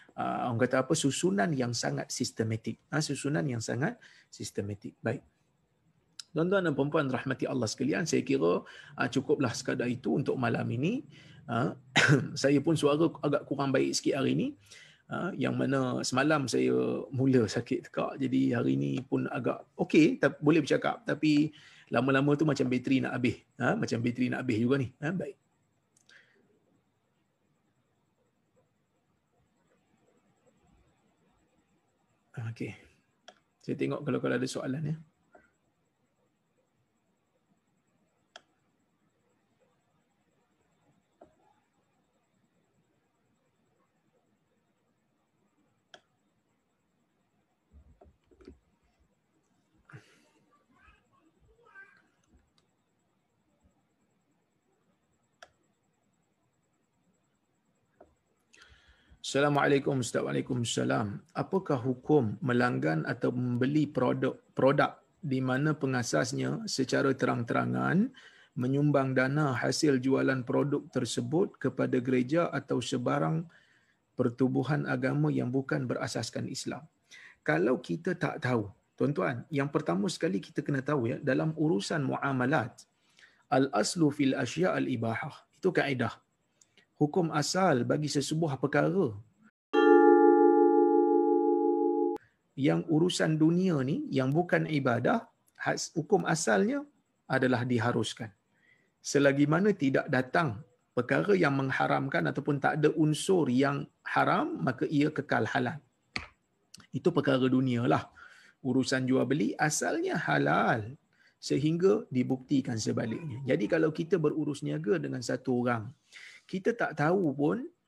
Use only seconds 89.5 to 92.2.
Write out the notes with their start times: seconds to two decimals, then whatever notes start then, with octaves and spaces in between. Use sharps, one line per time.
89.73 D4 F4 G#4 A4 G#5